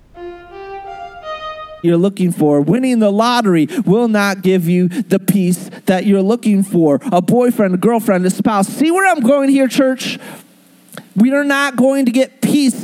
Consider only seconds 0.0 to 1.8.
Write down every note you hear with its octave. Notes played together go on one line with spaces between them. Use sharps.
F4
G4
F5
D#5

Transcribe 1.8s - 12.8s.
you're looking for. Winning the lottery will not give you the peace that you're looking for. A boyfriend, a girlfriend, a spouse. See where I'm going here, church? We are not going to get peace